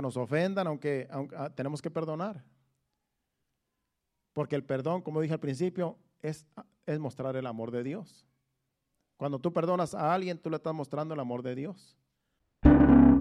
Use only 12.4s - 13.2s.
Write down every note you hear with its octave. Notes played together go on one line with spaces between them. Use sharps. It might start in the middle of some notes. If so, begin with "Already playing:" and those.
C#2 C4 D4
D4
B3 C#4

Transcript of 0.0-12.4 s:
nos ofendan, aunque, ah, tenemos que perdonar. Porque el perdón, como dije al principio, es, es mostrar el amor de Dios. Cuando tú perdonas a alguien, tú le estás mostrando el amor de Dios.